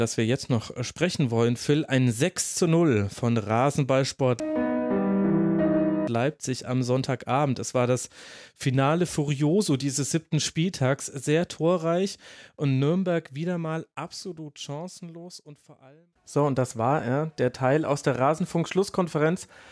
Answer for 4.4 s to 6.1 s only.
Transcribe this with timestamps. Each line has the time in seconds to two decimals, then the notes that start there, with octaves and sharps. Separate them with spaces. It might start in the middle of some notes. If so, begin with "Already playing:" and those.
Already playing: D#4
4.56 B3
4.90 G3
5.24 E3
5.59 D#4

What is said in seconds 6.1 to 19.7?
Leipzig am Sonntagabend. Es war das Finale Furioso dieses siebten Spieltags, sehr torreich und Nürnberg wieder mal absolut chancenlos und vor allem. So, und das war er, der Teil aus der Rasenfunk-Schlusskonferenz